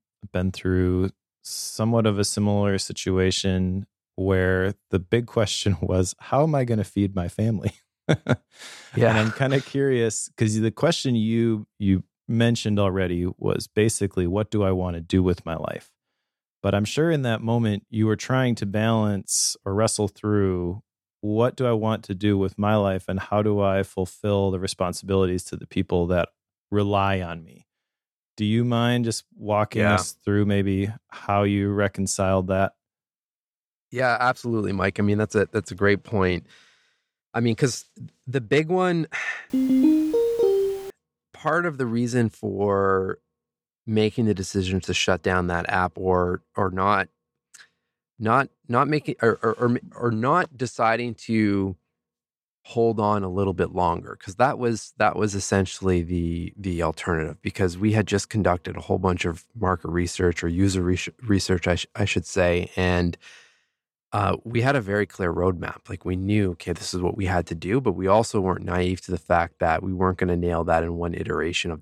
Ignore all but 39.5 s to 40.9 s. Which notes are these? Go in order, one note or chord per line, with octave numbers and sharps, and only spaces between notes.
C4
C4
D#4
A#4
A#4
G4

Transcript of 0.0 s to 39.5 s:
I've been through somewhat of a similar situation where the big question was, how am I going to feed my family? yeah. And I'm kind of curious because the question you you mentioned already was basically what do I want to do with my life? But I'm sure in that moment you were trying to balance or wrestle through what do I want to do with my life and how do I fulfill the responsibilities to the people that rely on me? Do you mind just walking yeah. us through maybe how you reconciled that? Yeah, absolutely, Mike. I mean, that's a that's a great point. I mean, cuz the big one